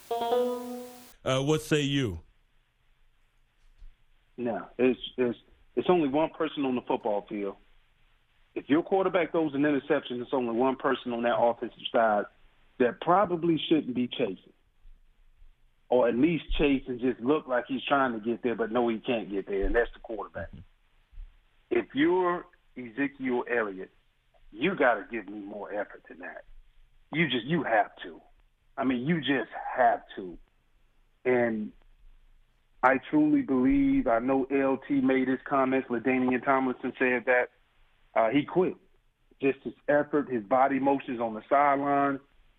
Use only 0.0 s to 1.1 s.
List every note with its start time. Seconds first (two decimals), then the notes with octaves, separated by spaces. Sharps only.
0.11 A#3
0.21 A#3
0.31 B3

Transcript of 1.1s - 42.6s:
Uh, what say you? No, it's, it's it's only one person on the football field. If your quarterback throws an interception, it's only one person on that offensive side that probably shouldn't be chasing, or at least chase and just look like he's trying to get there, but no, he can't get there, and that's the quarterback. Mm-hmm. If you're Ezekiel Elliott, you got to give me more effort than that. You just you have to. I mean, you just have to. And I truly believe. I know LT made his comments. LaDainian Tomlinson said that uh, he quit. Just his effort, his body motions on the sideline.